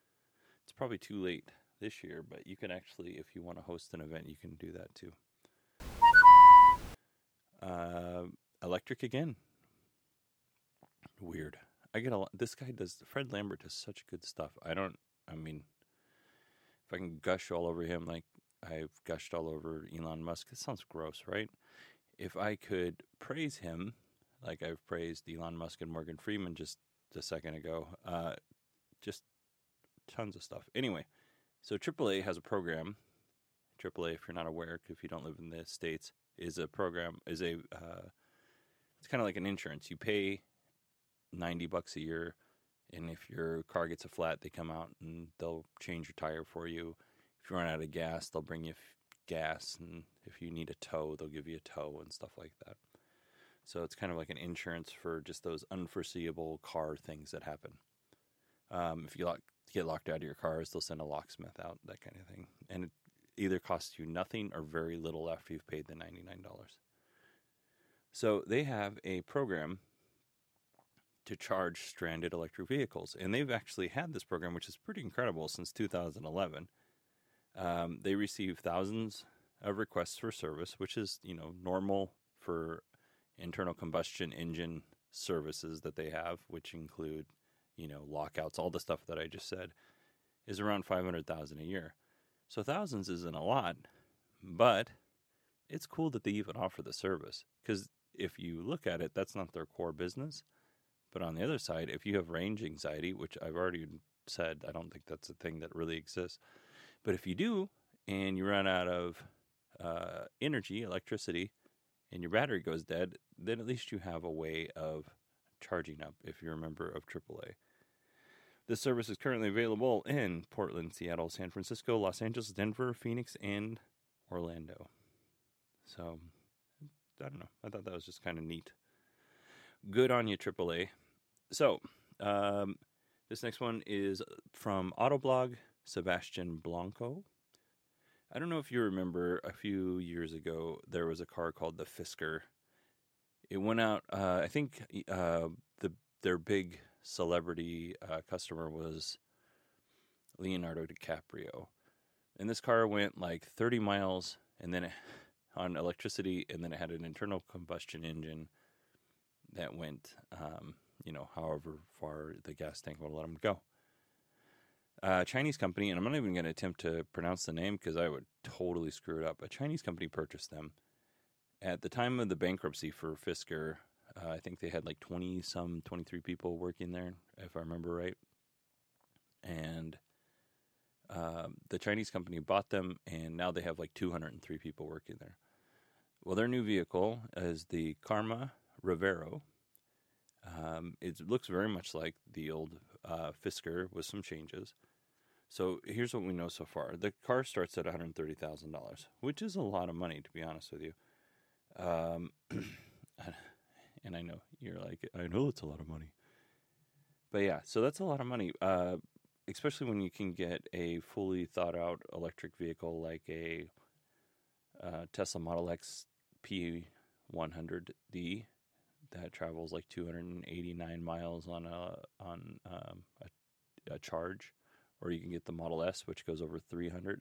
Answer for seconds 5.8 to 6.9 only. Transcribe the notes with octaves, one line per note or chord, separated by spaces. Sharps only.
A#5
F#6
B5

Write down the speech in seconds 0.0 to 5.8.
it's probably too late this year, but you can actually, if you want to host an event, you can do that too.